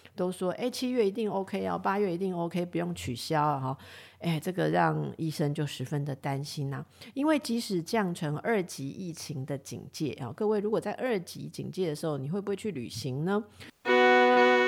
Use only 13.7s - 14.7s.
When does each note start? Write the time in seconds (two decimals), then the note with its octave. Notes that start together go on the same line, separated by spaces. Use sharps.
13.86 B3 F#4
14.35 F#4